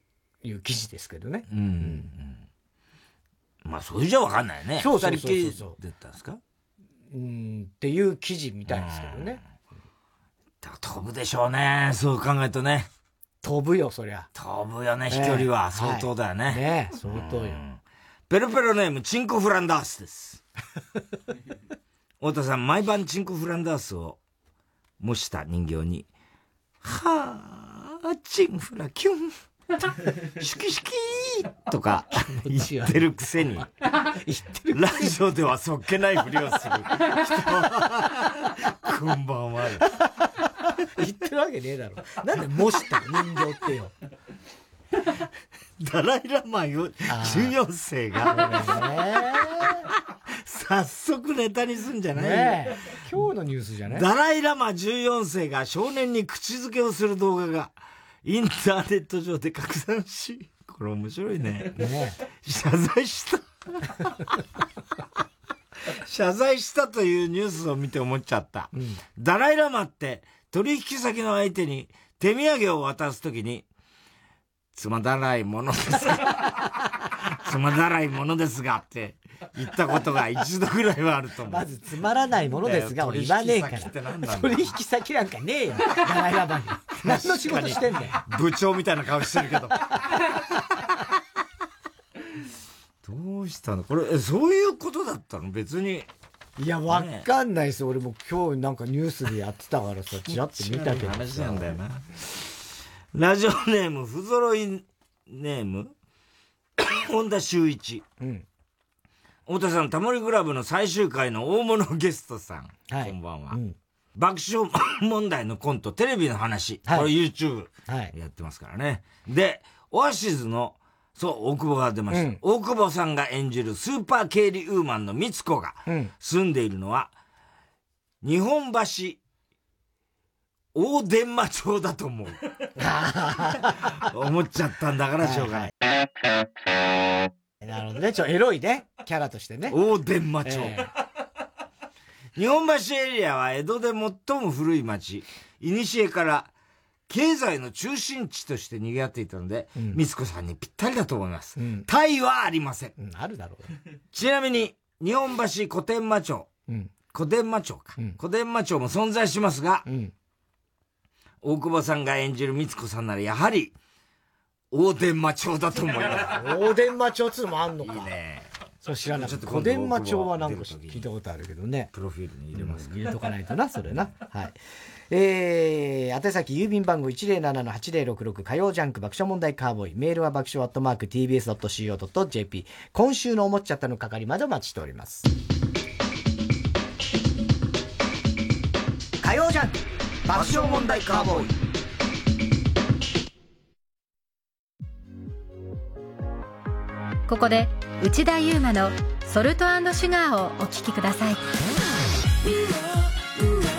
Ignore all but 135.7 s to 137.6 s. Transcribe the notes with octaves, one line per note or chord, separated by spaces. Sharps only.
B2
C#3
B2
A2
F#2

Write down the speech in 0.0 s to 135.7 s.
う記事ですけどね。うん。うん、まあ、それじゃわかんないね。そうそうそうそうそう。出たんですか？うん、っていう記事みたいですけどね。飛ぶでしょうね。そう考えるとね。飛ぶよ、そりゃ。飛ぶよね、飛距離は。相当だよね。ね相当よ。ペロペロネーム、チンコフランダースです。太田さん、毎晩チンコフランダースを模した人形に、はぁ、チンフラキュン。シュキシュキーとか言ってるくせに、ラジオではそっけないふりをする 人こんばんは。言ってるわけねえだろ。なんで模した人形ってよ。ダライラマ14世が、早速ネタにすんじゃないね今日のニュースじゃない？ダライラマ14世が少年に口づけをする動画が、インターネット上で拡散し、これ面白いね。ね謝罪した。謝罪したというニュースを見て思っちゃった。うん、ダライラマって取引先の相手に手土産を渡すときに、つまだらいものですが、 つまだらいものですがって言ったことが一度ぐらいはあると思う。まずつまらないものですがを言わねえから。取引先なんかねえよ。ダライラマに。何の仕事してんだよ。部長みたいな顔してるけど。どうしたの？これ、そういうことだったの？別に。いや、わかんないです。俺も今日なんかニュースでやってたからさ、ちらっと見たけど。話なんだよな。ラジオネーム、不揃いネーム、本田修一。うん。太田さん、タモリグラブの最終回の大物ゲストさん。はい。こんばんは。うん、爆笑問題のコント、テレビの話。はい、これ YouTube。はい。やってますからね。で、オアシズの、そう、大久保が出ました。うん、大久保さんが演じるスーパー経理ウーマンのみつこが、住んでいるのは、日本橋大伝馬町だと思う。思っちゃったんだからしょうがない。